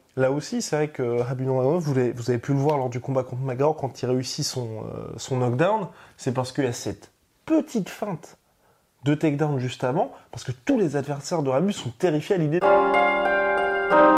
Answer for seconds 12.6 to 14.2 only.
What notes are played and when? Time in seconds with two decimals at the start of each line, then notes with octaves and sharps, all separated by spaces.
12.61 G3 C#4 F4 F5
12.94 F5
13.25 G5
13.57 F5
13.90 G3 C4 D#4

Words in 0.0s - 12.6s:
là aussi, c'est vrai que Nurmagomedov, vous, vous avez pu le voir lors du combat contre Magor quand il réussit son euh, son knockdown, c'est parce qu'il y a cette petite feinte de takedown juste avant, parce que tous les adversaires de Habib sont terrifiés à l'idée